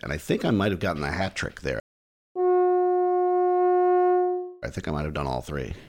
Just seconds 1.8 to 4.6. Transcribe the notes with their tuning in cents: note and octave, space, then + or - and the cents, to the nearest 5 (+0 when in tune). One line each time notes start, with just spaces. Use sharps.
F#4 -45